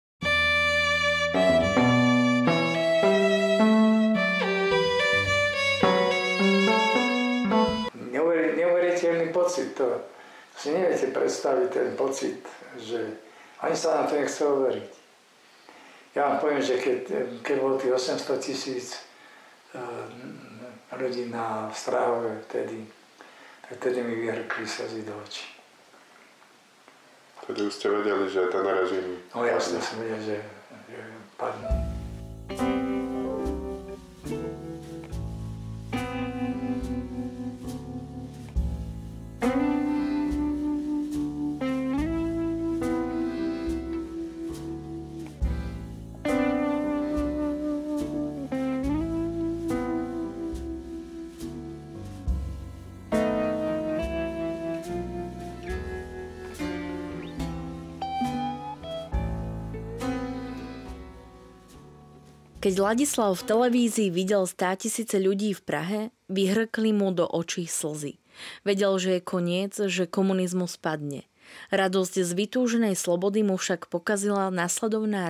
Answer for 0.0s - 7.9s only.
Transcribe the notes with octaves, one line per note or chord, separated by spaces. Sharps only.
E2 D5
F#2 E5
E2
G2 D5
B2
E3 C#5
E5
G3
A3
F#3 D5
G4
E3 B4
F#2
D5
G2
G2 D5
C#5
F#3 B4
C#5
G3
A3
B3
G3
A3 B4
A3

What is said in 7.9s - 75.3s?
Neuveriteľný pocit, to si neviete predstaviť ten pocit, že ani sa nám to nechce overiť. Ja vám poviem, že keď, keď bolo tých 800 tisíc e, ľudí na Strahove vtedy, tak vtedy mi vyhrkli slzy do očí. Vtedy už ste vedeli, že ten režim... No jasne som vedel, že, že padnú. Keď Ladislav v televízii videl tisíce ľudí v Prahe, vyhrkli mu do očí slzy. Vedel, že je koniec, že komunizmus padne. Radosť z vytúženej slobody mu však pokazila následovná